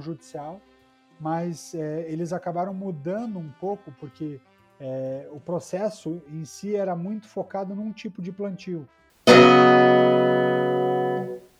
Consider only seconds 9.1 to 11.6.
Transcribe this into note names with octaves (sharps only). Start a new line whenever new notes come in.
C#3 E3 F#3 B3 D#5